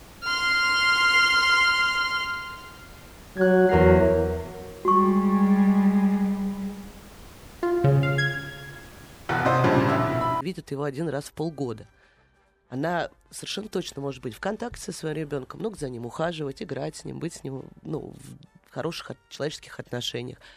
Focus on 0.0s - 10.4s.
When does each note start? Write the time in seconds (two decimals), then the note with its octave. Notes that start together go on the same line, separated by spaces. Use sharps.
0.23 C6 F6
3.37 F#3 F#6 G#6
3.69 E2 F#3 A#4 C7
4.85 G3 G#3 F#4 C#6
7.63 F4
7.84 C#3
8.03 F5
8.18 G#6
9.29 E1 E2 B2 F#4
9.45 C3 C5 D#5
9.64 F2 A#2 C#3 G3 D4
9.89 A#1 B2 E4 E6
10.21 B5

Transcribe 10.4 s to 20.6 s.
видит его один раз в полгода. Она совершенно точно может быть в контакте со своим ребенком, много за ним ухаживать, играть с ним, быть с ним ну, в хороших человеческих отношениях.